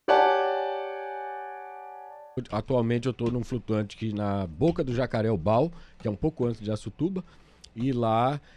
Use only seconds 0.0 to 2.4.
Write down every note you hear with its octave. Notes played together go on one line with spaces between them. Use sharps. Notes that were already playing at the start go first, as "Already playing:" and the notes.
G4 C#5 D5 F#5 G#5 A5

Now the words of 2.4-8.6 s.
Atualmente eu estou num flutuante que na boca do Jacaré Bal, que é um pouco antes de Açutuba, e lá